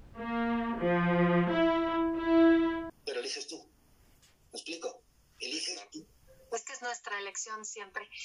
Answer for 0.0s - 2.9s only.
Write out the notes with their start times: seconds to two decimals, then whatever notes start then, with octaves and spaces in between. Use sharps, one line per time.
0.19 A#3
0.78 F3
1.51 E4
2.15 E4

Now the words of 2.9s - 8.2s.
pero eliges tú. ¿Me explico? Eliges tú. Es que es nuestra elección siempre.